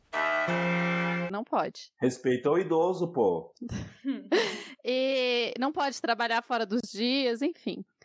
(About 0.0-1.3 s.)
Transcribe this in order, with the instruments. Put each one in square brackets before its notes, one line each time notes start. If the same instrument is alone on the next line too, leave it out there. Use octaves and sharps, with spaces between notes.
[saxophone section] D#2 [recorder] E5
[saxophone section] A#2 C#3 G3 [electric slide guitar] F3 [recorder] C5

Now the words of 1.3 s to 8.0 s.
Não pode. Respeita o idoso, pô. E não pode trabalhar fora dos dias, enfim.